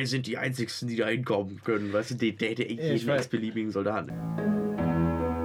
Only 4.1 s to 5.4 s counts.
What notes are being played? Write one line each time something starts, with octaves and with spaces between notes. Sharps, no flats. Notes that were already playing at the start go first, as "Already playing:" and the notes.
Already playing: A1
G#3
E2
B3